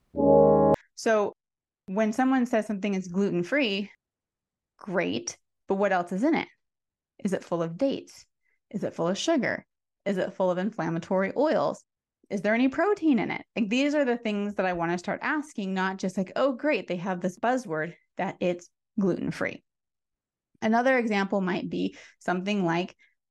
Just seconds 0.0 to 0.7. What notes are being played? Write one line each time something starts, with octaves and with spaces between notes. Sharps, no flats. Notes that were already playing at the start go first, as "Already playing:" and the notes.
D#2 D#3 G#3 C#4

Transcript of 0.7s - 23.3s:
So when someone says something is gluten free, great, but what else is in it? Is it full of dates? Is it full of sugar? Is it full of inflammatory oils? is there any protein in it? Like these are the things that I want to start asking, not just like, oh, great, they have this buzzword that it's gluten free. Another example might be something like